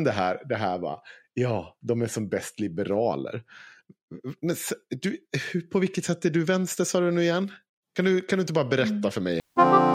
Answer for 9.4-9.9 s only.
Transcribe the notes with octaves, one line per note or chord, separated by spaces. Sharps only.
D3 F3 C4 F4
G4